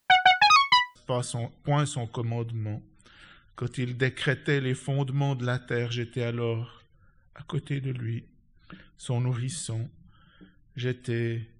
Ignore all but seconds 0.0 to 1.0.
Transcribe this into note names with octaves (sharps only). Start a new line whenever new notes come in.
F#5
F#5
G#5
D#6
C#6
B5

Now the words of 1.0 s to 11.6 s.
pas point son commandement, quand il décrétait les fondements de la terre, j'étais alors à côté de lui, son nourrisson, j'étais